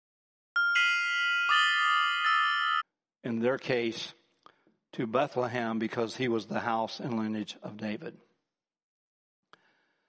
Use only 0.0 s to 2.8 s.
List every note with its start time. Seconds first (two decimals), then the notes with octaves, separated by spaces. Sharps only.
0.56 F6
0.75 F6 B6 C7 D#7 F7 F#7
1.49 D6 D#6 A6 F#7 G7
2.24 E6 A6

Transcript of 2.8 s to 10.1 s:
in their case, to Bethlehem because he was the house and lineage of David.